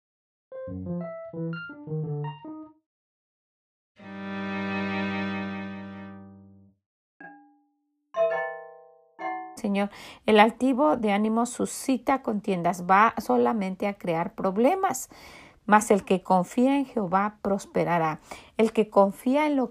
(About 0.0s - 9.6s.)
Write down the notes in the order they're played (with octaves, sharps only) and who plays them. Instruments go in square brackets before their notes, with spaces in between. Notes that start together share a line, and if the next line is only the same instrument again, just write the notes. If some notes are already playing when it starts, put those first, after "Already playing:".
[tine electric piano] C5
F#2
F3
E5
E3
F6
D4
D#3
D3
A#5
D#4
[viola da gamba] G2 G3 D#4
[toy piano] D4
A#4 E5 C6
B4 D#5 G5 A#5 C6
E4 G4 D#5 F#5 C6